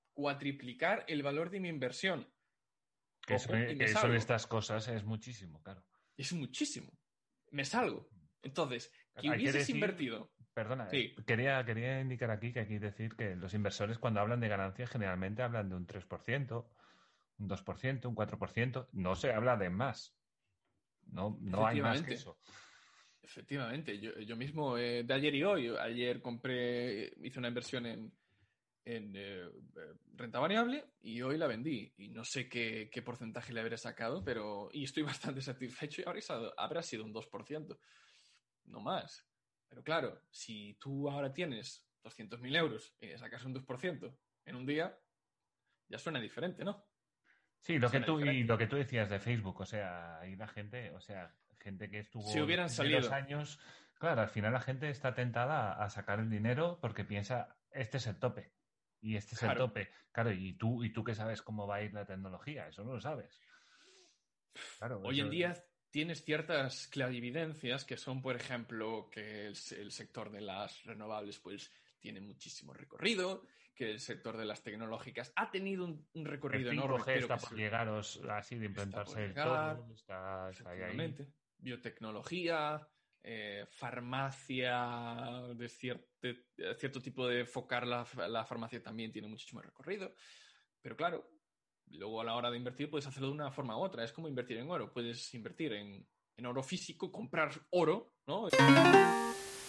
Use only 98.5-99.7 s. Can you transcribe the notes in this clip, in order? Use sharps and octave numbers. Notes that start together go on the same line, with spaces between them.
C5
C#3 A#4
C#4
F3 E4
F4
A#3 G4